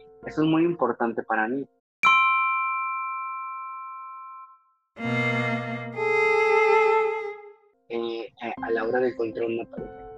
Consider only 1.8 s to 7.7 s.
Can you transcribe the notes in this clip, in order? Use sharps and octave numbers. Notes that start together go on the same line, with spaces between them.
C6 E6 D7
B2 A#3
G#4 A4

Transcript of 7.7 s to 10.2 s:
eh, a la hora de encontrar una pareja.